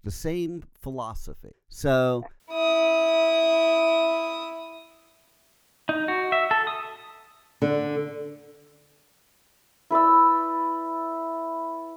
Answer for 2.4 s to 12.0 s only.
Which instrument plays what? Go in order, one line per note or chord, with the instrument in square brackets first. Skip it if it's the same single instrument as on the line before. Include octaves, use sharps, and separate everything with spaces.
[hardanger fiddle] E4 D#6
[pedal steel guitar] D#4
F#4
E5
A4
D#6
[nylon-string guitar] D3
[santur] E4 B4 D5 E6